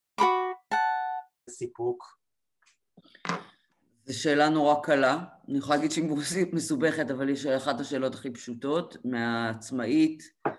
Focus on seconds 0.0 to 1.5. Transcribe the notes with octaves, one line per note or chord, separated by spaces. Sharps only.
F#4 A#4 B5 D6
F#5 A5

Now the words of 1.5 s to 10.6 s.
סיפוק? זו שאלה נורא קלה, אני יכולה להגיד שהיא מסובכת, אבל היא אחת השאלות הכי פשוטות, מהעצמאית,